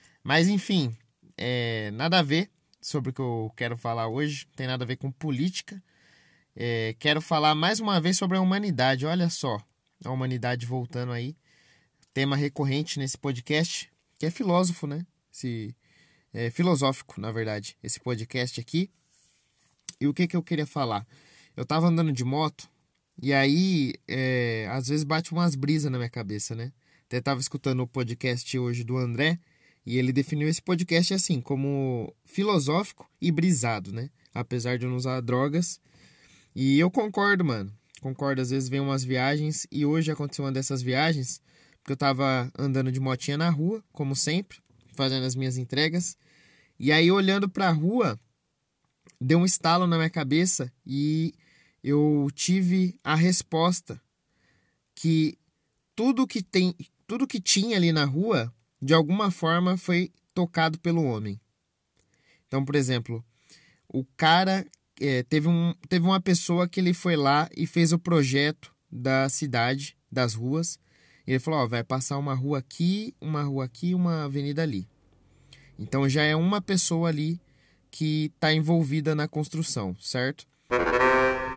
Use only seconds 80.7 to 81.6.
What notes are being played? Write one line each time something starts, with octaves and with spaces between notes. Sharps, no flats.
B2
F2
E2
B2
C3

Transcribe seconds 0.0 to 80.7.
Mas enfim, é, nada a ver sobre o que eu quero falar hoje, tem nada a ver com política. É, quero falar mais uma vez sobre a humanidade. Olha só, a humanidade voltando aí. Tema recorrente nesse podcast, que é filósofo, né? Esse, é, filosófico, na verdade, esse podcast aqui. E o que, que eu queria falar? Eu tava andando de moto e aí, é, às vezes bate umas brisas na minha cabeça, né? Até tava escutando o podcast hoje do André e ele definiu esse podcast assim, como filosófico e brisado, né? Apesar de não usar drogas, e eu concordo, mano. Concordo, às vezes vem umas viagens e hoje aconteceu uma dessas viagens, porque eu tava andando de motinha na rua, como sempre, fazendo as minhas entregas. E aí olhando para a rua, deu um estalo na minha cabeça e eu tive a resposta que tudo que tem, tudo que tinha ali na rua, de alguma forma foi tocado pelo homem. Então, por exemplo, o cara é, teve, um, teve uma pessoa que ele foi lá e fez o projeto da cidade, das ruas. Ele falou: ó, vai passar uma rua aqui, uma rua aqui, uma avenida ali. Então já é uma pessoa ali que está envolvida na construção, certo?